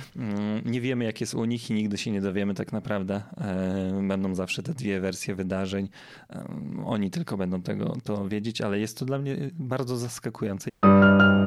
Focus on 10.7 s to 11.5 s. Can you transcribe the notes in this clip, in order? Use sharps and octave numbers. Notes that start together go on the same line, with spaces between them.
G2 G3 D#6
F6
F6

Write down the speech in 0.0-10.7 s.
mm, nie wiemy jak jest u nich i nigdy się nie dowiemy tak naprawdę. E, będą zawsze te dwie wersje wydarzeń. Oni tylko będą tego to wiedzieć, ale jest to dla mnie bardzo zaskakująca